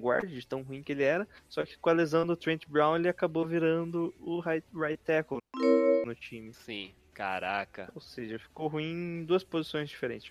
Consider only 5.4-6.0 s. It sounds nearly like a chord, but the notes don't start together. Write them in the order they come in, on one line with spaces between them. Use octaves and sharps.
C4 E4 A#4 C#5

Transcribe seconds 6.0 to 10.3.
no time. Sim, caraca. Ou seja, ficou ruim em duas posições diferentes.